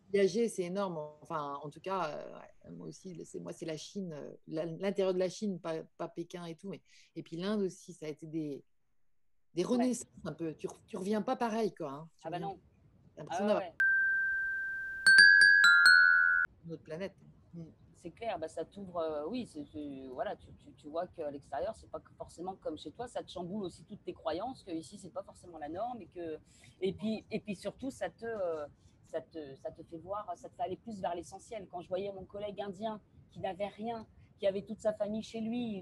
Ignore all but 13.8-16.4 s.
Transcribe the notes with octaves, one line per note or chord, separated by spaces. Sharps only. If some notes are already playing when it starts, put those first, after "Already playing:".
Already playing: G6
G6
G#6
G#6
F6
F#6